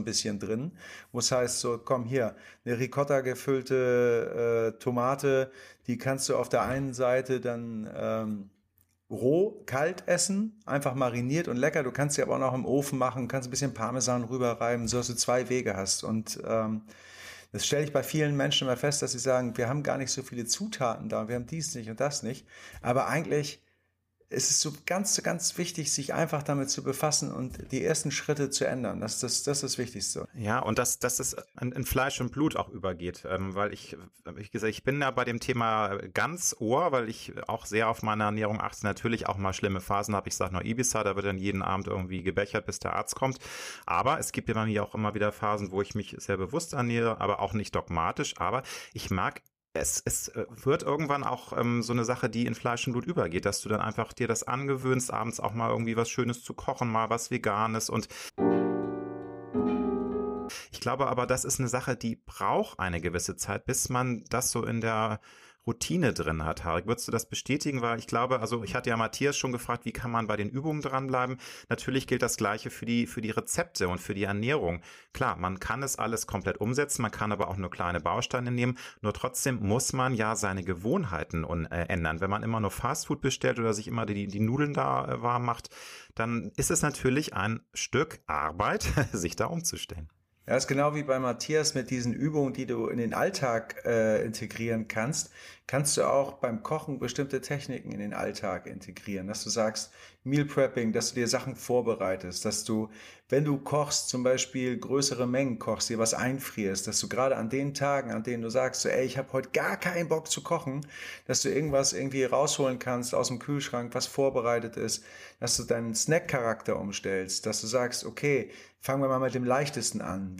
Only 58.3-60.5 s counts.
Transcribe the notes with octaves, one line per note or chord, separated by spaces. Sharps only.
A#2 F#3 A#3 D4 G4
C2 B2 G#3 G#4
G4
G#4